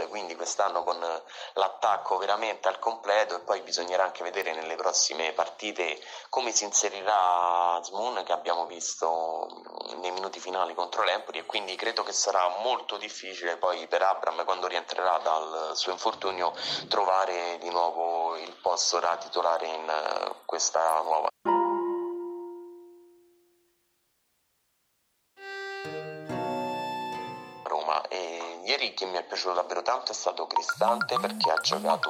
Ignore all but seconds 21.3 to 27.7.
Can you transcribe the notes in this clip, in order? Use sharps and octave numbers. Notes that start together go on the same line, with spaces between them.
F4 G#5 A#5 B5
G4
D#3
B2 F#3 D#4 C#5 F5 A5
B3 C4